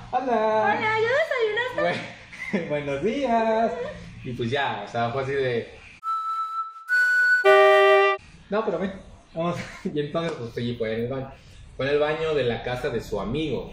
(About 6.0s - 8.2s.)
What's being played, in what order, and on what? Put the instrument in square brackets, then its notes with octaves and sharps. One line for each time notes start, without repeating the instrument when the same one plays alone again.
[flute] E6
F#6
[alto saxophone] G4 [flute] D#5